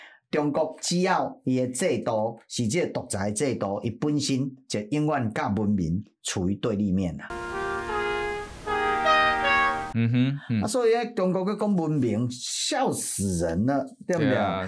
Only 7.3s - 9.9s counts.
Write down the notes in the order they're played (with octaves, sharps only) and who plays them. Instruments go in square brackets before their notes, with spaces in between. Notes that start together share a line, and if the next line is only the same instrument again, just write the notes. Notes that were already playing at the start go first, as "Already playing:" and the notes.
Already playing: [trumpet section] A#3 F4
G4
G#4
A#3 D#4 G4 G#4
D#5
C#5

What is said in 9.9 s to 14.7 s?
嗯哼，嗯啊，所以咧，中国个讲文明，笑死人了，对不对？